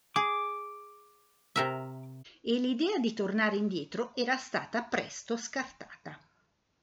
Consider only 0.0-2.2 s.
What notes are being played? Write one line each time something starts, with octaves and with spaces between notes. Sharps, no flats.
G#4 D6
C3 A#4 E5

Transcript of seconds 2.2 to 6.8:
e l'idea di tornare indietro era stata presto scartata.